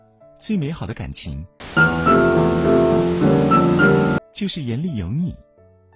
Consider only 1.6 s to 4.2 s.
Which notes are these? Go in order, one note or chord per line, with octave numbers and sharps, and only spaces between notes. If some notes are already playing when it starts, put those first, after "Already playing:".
E2 F6
C3 F3 A3 E6
E2
C3 F3 A3
F2
D3 G3 A#3 C#4
F2 E6
D3 G3 A#3 C#4 F6